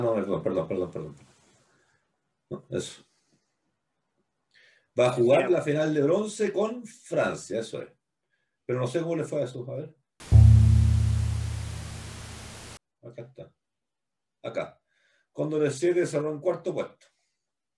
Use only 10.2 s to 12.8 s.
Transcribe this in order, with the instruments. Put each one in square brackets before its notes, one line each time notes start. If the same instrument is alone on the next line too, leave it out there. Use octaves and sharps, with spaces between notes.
[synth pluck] D#2 A2